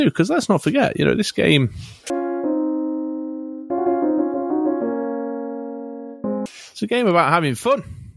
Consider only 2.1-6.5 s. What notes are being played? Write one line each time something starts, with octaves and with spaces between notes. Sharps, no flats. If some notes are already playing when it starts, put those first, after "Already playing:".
Already playing: C#4 F4
C4 D#4
C#4 F4
F#4
C#4 F4
C4 D#4
C#4 F4
C#4 F4
D#4 F#4
C#4 F4
A#3 C#4
G#3 C4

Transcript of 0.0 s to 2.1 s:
Because let's not forget, you know, this game,